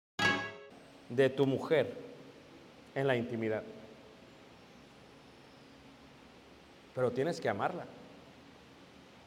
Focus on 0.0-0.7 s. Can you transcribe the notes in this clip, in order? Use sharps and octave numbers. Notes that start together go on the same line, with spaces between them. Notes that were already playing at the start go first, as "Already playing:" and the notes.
G#4 C#5 E5